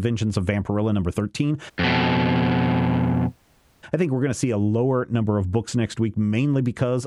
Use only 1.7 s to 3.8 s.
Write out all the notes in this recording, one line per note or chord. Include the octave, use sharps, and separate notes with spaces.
F2 B2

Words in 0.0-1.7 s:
Vengeance of Vampirella number 13.